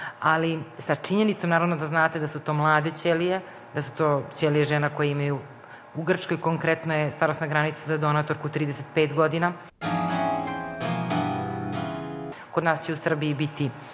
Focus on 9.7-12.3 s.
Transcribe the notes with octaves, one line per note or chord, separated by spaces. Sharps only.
E2 G#2 F3 D4 G#4 F5
C4 C#4 E4 C#5 F#5
G5 C6
B2 E3 F3 G#3 A#3
G2 E3 B3
C#3 E3 F4